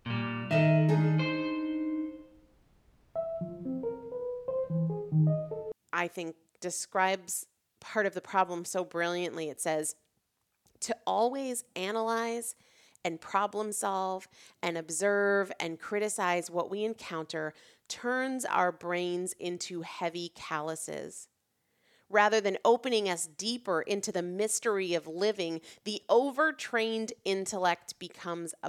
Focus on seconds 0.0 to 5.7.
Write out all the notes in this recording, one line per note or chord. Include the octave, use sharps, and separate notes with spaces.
A#2 G3
D#3 A4 D#5 E5
D4 D#4 G#4
C5
E5
F3
C4
A#4
B4
C5
E3
G#4
D#3
D#5
A4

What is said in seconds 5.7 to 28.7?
I think describes part of the problem so brilliantly. It says, To always analyze and problem solve and observe and criticize what we encounter turns our brains into heavy calluses. Rather than opening us deeper into the mystery of living, the overtrained intellect becomes a